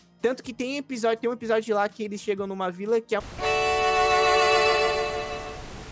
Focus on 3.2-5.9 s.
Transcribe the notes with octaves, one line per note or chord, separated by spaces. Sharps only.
F#4 A4 D5 E5